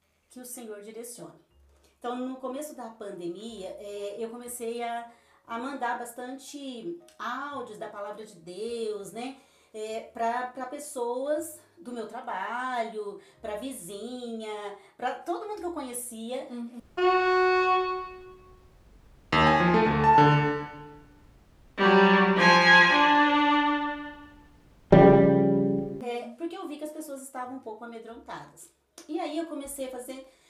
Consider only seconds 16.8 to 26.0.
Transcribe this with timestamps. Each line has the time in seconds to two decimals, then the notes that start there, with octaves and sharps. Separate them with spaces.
16.98 F#4
19.32 D#2
19.47 G#5
19.60 F3
19.74 A3
19.86 D2
20.04 A5
20.18 D3
21.78 F#3 G3
22.36 F3 G#5
22.92 D4
24.92 C#3 F3 G3